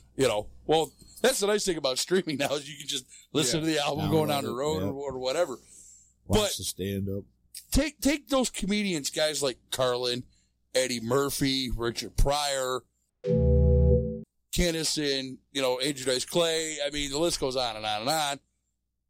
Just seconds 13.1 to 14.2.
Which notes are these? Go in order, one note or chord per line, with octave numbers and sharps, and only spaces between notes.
D2 C3 E3